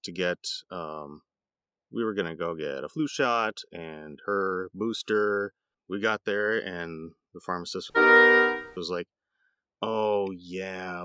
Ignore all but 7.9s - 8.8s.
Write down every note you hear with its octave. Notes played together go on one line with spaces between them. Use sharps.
B3 D#4 G4 A#4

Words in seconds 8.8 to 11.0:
was like, "Oh yeah,